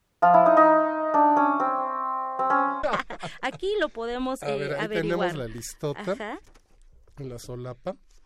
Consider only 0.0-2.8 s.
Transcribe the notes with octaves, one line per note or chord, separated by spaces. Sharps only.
F3 F4
E4
D#4
D#4
D4
C#4
C4
C4
C#4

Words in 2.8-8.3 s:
Aquí lo podemos a ver, eh, tenemos la listota en la solapa.